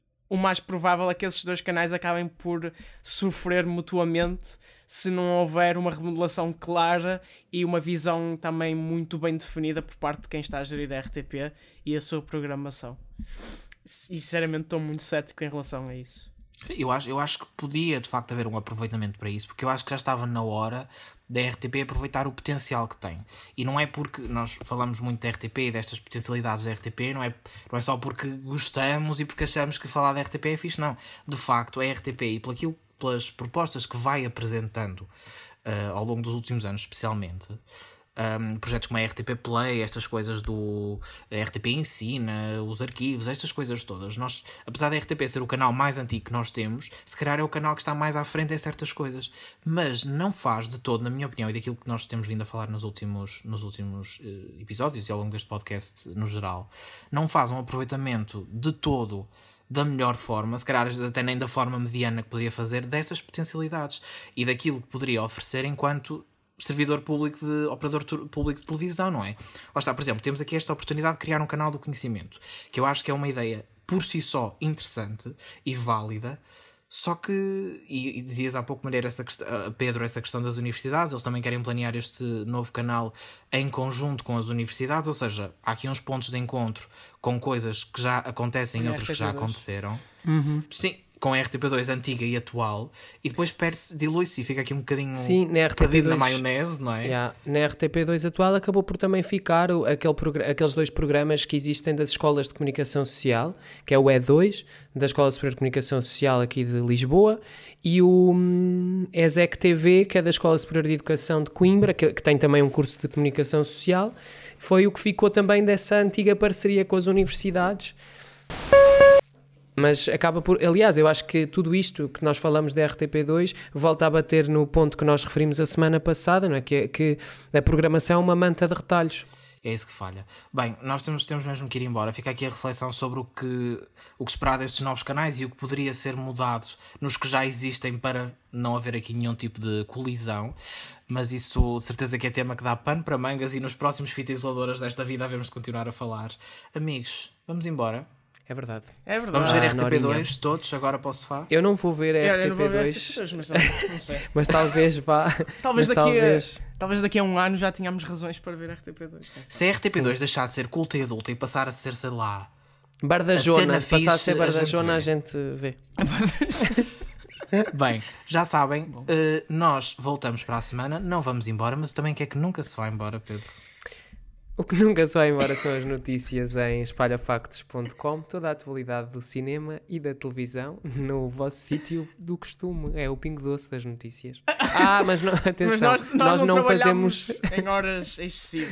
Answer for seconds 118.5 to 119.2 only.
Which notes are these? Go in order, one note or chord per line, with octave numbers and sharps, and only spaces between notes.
C#5
C#5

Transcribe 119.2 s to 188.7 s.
Mas acaba por. Aliás, eu acho que tudo isto que nós falamos da RTP2 volta a bater no ponto que nós referimos a semana passada, não é? Que, é- que a programação é uma manta de retalhos. É isso que falha. Bem, nós temos, temos mesmo que ir embora. Fica aqui a reflexão sobre o que, o que esperar destes novos canais e o que poderia ser mudado nos que já existem para não haver aqui nenhum tipo de colisão. Mas isso, certeza que é tema que dá pano para mangas e nos próximos fita isoladoras desta vida havemos de continuar a falar. Amigos, vamos embora. É verdade. É verdade. Vamos ver Ah, RTP2 Norinha. todos agora para o sofá. Eu não vou ver a Eu, eu não vou ver RTP2, RTP2, mas não, não sei. mas talvez vá. Talvez daqui, talvez- A, talvez daqui a um ano já tenhamos razões para ver RTP2. Se a RTP2 deixar de ser culta e adulta e passar a ser, sei lá, Bardajona, A se cena passar a ser a Bardajona, vê. a gente vê. Bem, já sabem, eh, nós voltamos para a semana, não vamos embora, mas também quer que nunca se vá embora, Pedro. O que nunca se vai embora são as notícias em espalhafactos.com, toda a atualidade do cinema e da televisão no vosso sítio do costume. É o pingo doce das notícias. Ah, mas não, atenção, Mas nós, nós, não, fazemos. trabalhamos em horas excessivas.